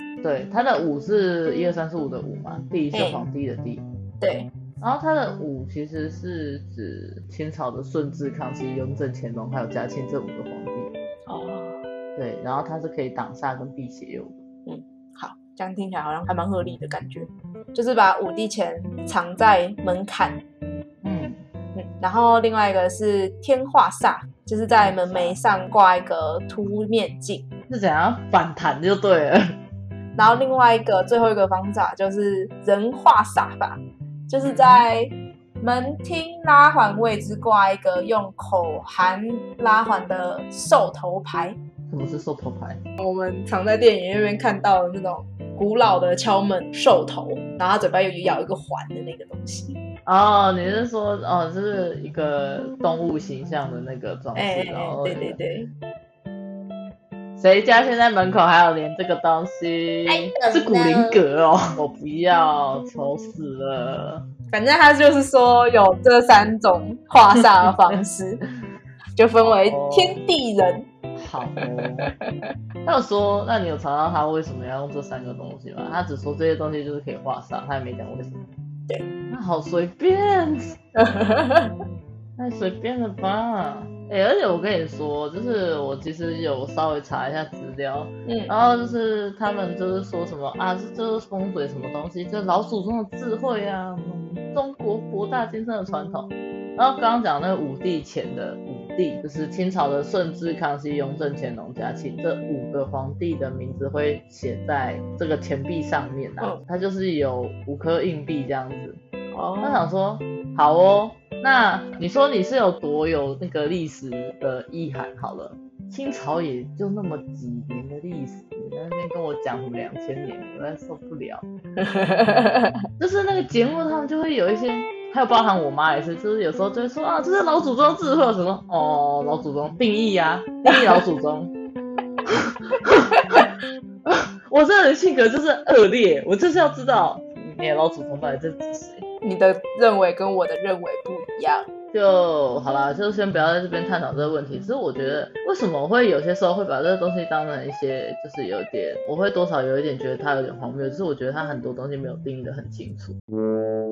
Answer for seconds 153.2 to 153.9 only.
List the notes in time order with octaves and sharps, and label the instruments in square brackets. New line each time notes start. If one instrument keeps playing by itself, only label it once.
[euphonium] A2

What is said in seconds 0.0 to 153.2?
对，它的五是一二三四五的五嘛，帝是皇帝的帝。对，然后它的五其实是指清朝的顺治、康熙、雍正、乾隆还有嘉庆这五个皇帝。哦。对，然后它是可以挡煞跟辟邪用的。嗯，好，这样听起来好像还蛮合理的感觉，就是把五帝钱藏在门槛。嗯嗯，然后另外一个是天化煞。就是在门楣上挂一个凸面镜，是怎样反弹就对了。然后另外一个最后一个方法就是人化煞法，就是在门厅拉环位置挂一个用口含拉环的兽头牌。什么是兽头牌？我们常在电影院看到的那种古老的敲门兽头，然后他嘴巴又咬一个环的那个东西。哦，你是说哦，这是一个动物形象的那个装饰，欸、然后、那个、对对对，谁家现在门口还有连这个东西？哎、是古灵阁哦，我不要，丑死了。反正他就是说有这三种画煞的方式，就分为天地人。好、哦，他有说，那你有查到他为什么要用这三个东西吗？他只说这些东西就是可以画煞，他也没讲为什么。对，那好随便，太随便了吧？哎、欸，而且我跟你说，就是我其实有稍微查一下资料，嗯，然后就是他们就是说什么啊，这这是风水什么东西，就老祖宗的智慧啊，中国博大精深的传统。然后刚刚讲那个五帝钱的五帝，就是清朝的顺治、康熙、雍正、乾隆、嘉庆这五个皇帝的名字会写在这个钱币上面啊，哦、它就是有五颗硬币这样子。哦，他想说，好哦，那你说你是有多有那个历史的意涵？好了，清朝也就那么几年的历史，你在那边跟我讲什么两千年，我实在受不了。就是那个节目，他们就会有一些。还有包含我妈也是，就是有时候就会说啊，这是老祖宗智慧什么哦，老祖宗定义、啊，定义老祖宗。我这人性格就是恶劣，我就是要知道你老祖宗到底在指谁。你的认为跟我的认为不一样，就好啦，就先不要在这边探讨这个问题。其实我觉得，为什么我会有些时候会把这个东西当成一些，就是有点，我会多少有一点觉得它有点荒谬，就是我觉得它很多东西没有定义得很清楚。